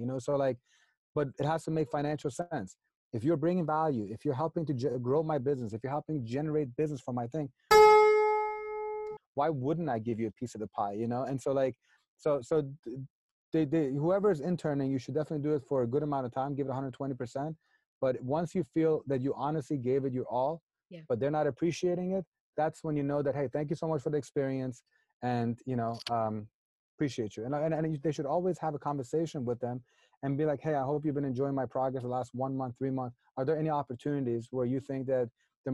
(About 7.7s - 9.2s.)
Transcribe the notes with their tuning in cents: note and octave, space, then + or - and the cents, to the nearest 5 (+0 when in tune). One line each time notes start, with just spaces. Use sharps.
G#4 +45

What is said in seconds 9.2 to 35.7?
why wouldn't I give you a piece of the pie, you know? And so, like, so, so they, they whoever is interning, you should definitely do it for a good amount of time. Give it 120 percent. But once you feel that you honestly gave it your all, yeah. but they're not appreciating it, that's when you know that hey, thank you so much for the experience, and you know um, appreciate you. And, and and they should always have a conversation with them and be like, hey, I hope you've been enjoying my progress the last one month, three months. Are there any opportunities where you think that there